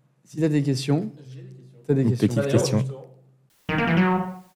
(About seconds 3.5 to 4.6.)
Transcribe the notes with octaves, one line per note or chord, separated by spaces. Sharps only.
D#3
A#3
E3
F#3